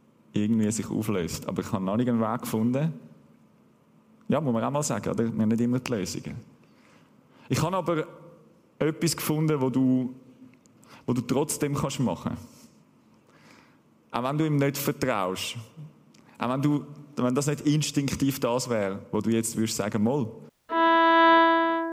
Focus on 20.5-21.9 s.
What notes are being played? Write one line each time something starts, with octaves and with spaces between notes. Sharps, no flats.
E4